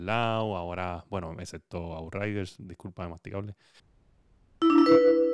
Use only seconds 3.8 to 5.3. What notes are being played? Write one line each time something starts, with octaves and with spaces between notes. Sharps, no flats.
E4
D4
E4
B4